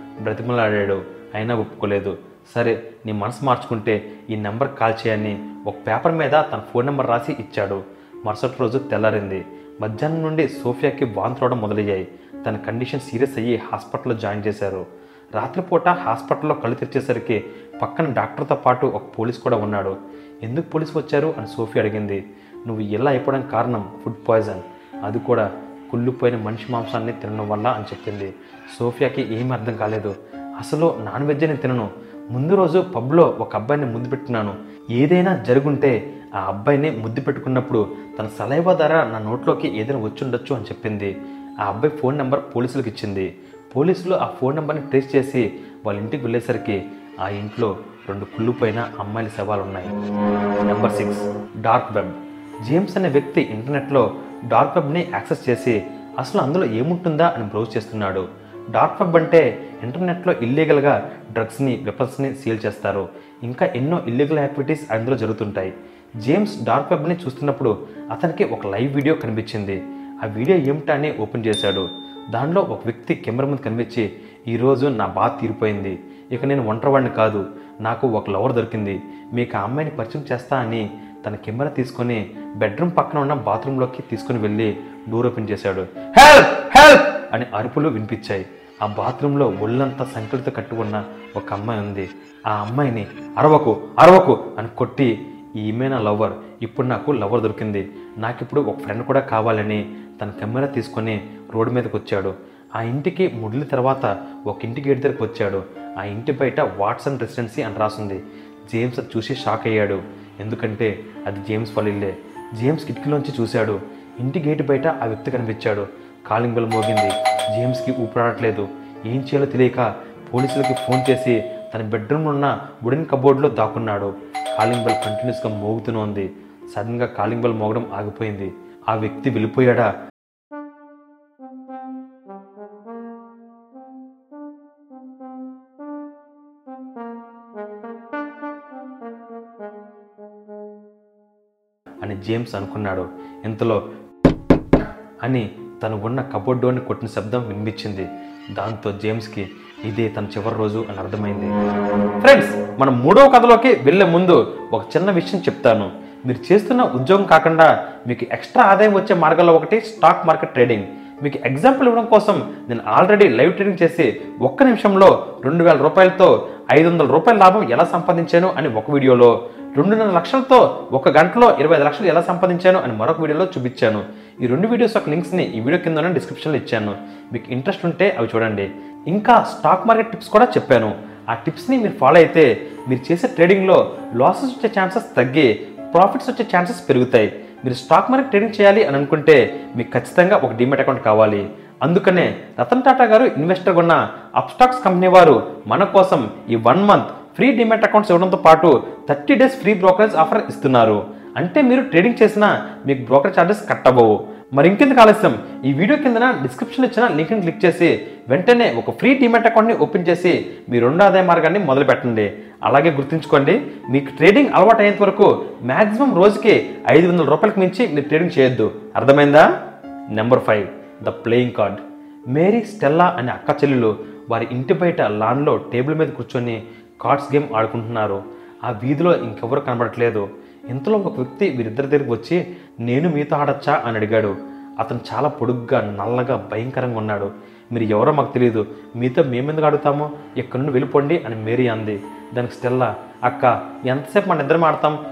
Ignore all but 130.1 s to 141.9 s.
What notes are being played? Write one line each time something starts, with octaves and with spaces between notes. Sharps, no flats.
D4
C4
C4
G3
G#3
A#3
C4
D4
C4
C4
D4
C4
A#3
G#3
A#3
D4
D4
C4
A#3
A#3
G#3
G#3
G#3